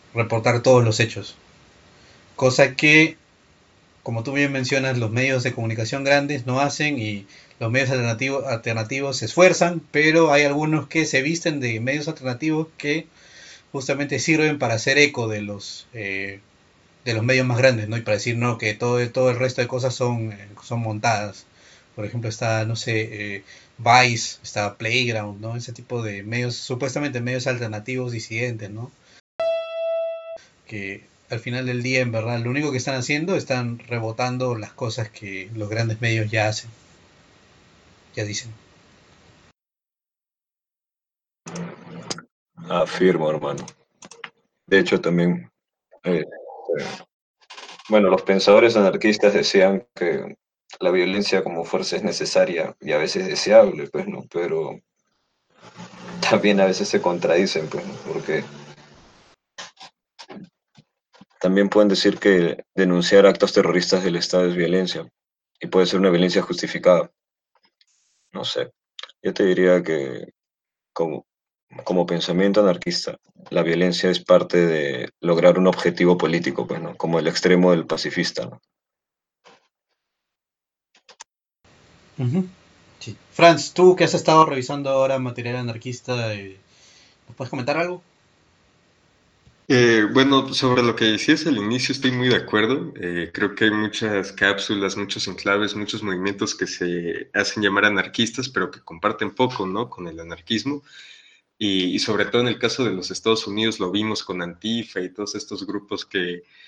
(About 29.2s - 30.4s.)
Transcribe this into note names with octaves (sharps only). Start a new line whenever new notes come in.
E5